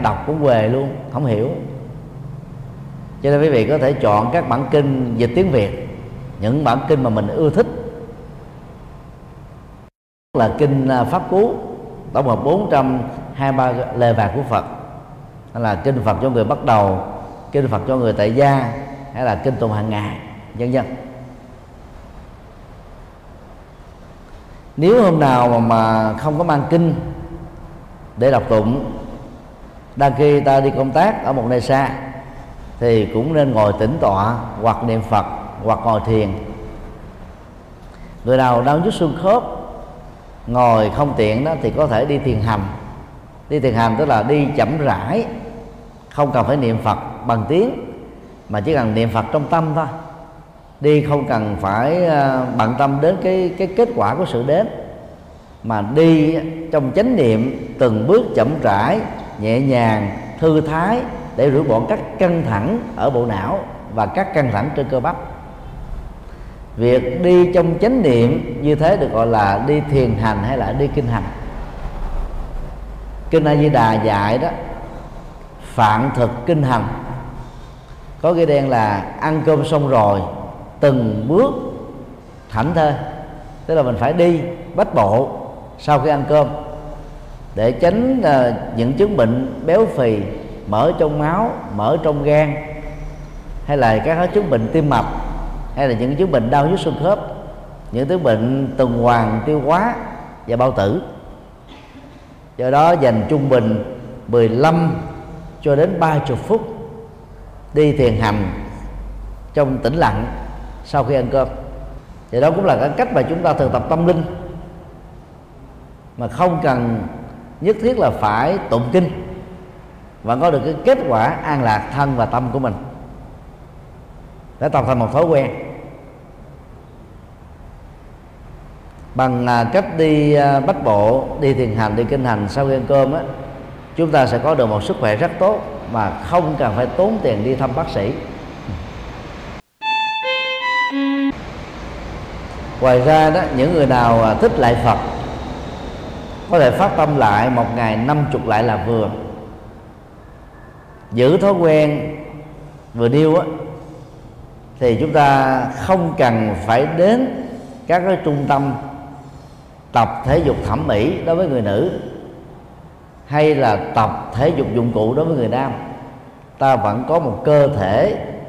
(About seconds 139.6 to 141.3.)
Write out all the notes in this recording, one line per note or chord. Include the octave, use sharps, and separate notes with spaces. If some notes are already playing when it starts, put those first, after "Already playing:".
A5
C5
B5
C#4